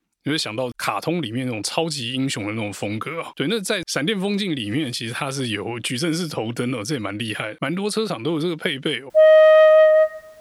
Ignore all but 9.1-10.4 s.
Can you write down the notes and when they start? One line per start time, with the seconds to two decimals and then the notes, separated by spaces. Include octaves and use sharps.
9.15 D#5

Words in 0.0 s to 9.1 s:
你会想到卡通里面那种超级英雄的那种风格啊，对，那在闪电风镜里面，其实它是有矩阵式头灯哦，这也蛮厉害，蛮多车厂都有这个配备哦。